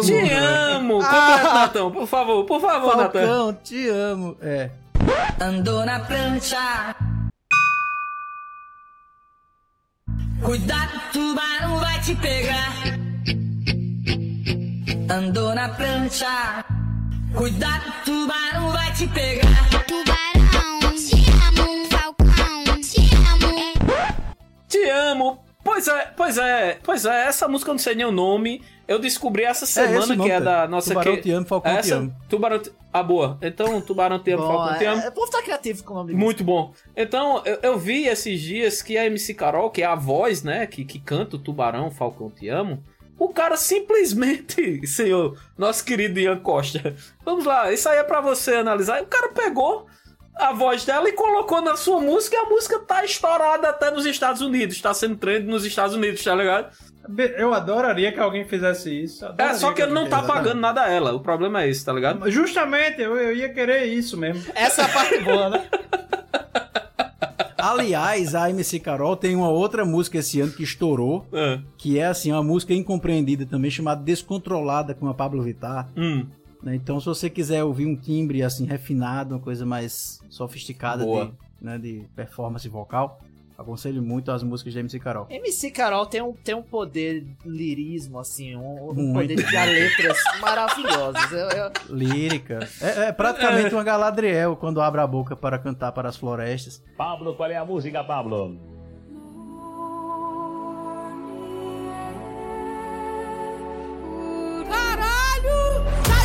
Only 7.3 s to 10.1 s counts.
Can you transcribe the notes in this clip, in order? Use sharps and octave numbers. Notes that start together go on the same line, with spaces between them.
D6 F#6 D#7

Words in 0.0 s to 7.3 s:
Te amo. Completa, Natão, por favor, por favor, Natan. Falcão, te amo. É. Andou na prancha,